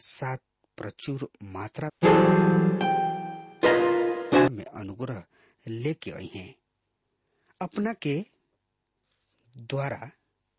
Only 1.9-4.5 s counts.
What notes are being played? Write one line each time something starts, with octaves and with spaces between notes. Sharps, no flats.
E3 F#3 G3 G#4 A4 C5
G5
F4 A#4 B4 D#5 F5 A#5
C2 D4 F#4 C5 E5 G#5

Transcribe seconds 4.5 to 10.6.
में अनुग्रह लेके आई हैं। अपना के द्वारा